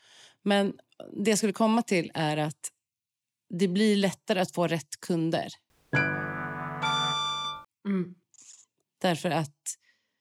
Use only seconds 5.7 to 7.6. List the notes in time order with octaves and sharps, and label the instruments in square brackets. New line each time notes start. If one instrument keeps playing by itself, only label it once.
[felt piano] G1 F#6 D7 [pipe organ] D3 E3 B3 [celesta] G#6
[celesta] A5 F6 [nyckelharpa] D6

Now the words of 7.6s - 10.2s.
Mm. Därför att,